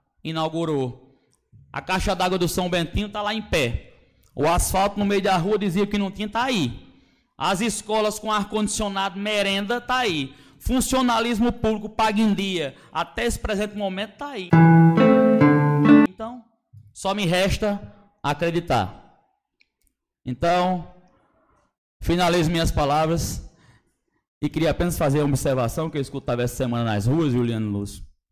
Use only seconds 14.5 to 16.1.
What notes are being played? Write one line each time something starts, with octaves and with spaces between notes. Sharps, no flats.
E3
A3 C4
D3
A3 D4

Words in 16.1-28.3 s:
Então, só me resta acreditar. Então, finalizo minhas palavras e queria apenas fazer uma observação que eu escutava essa semana nas ruas, Juliano Lúcio.